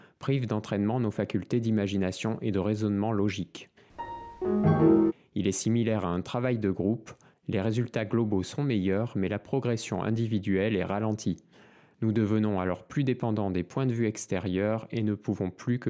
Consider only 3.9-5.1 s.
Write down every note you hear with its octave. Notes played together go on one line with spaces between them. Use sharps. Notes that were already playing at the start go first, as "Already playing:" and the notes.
A#5
G#3 F#4
D#2 G#4 G5 C#6
A2 F#3 G#3 A3 E4 A#4